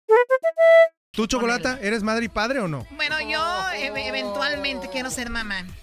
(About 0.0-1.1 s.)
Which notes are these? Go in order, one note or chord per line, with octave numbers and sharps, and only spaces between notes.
A4
B4
C5
E5
E5